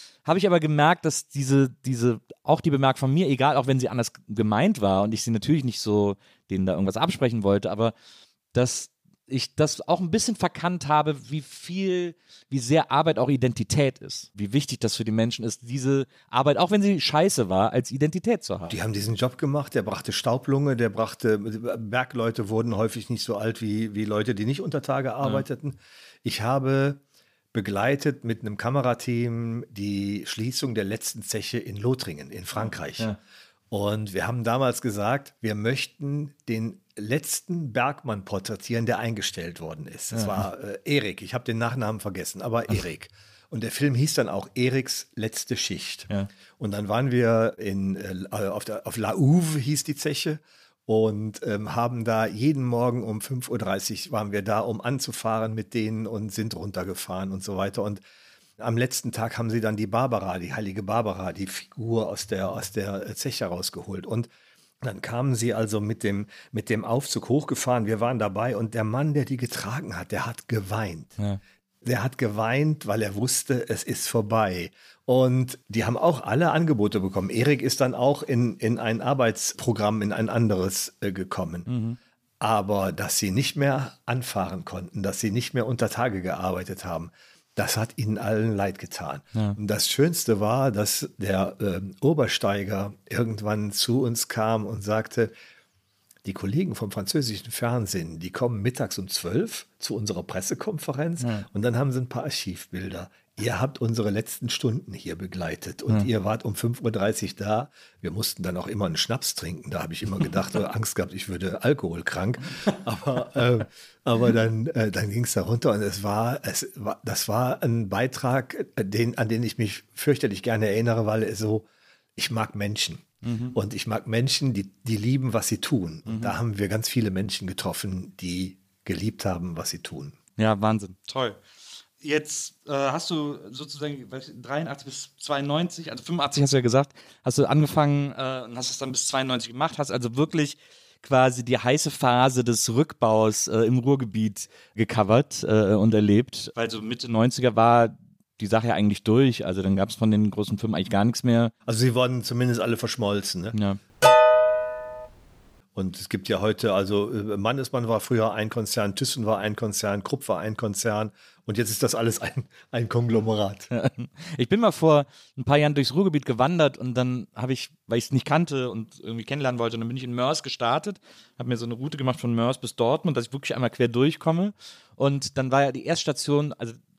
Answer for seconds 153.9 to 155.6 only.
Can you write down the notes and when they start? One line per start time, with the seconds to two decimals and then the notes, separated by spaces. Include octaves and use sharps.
154.02 B4 D#5 A5